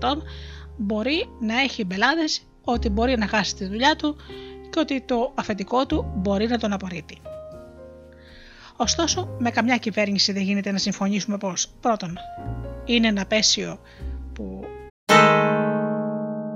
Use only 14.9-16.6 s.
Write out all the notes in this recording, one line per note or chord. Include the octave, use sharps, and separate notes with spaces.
D#3 G#3 A3 A4 B4 D#5